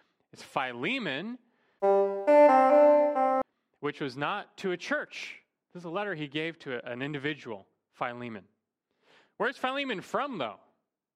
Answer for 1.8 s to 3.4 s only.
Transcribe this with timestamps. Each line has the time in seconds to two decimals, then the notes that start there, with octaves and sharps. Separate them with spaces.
1.82 G3
2.27 D4
2.48 C4
2.70 D4
3.15 C4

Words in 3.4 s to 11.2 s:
which was not to a church. This is a letter he gave to an individual, Philemon. Where's Philemon from, though?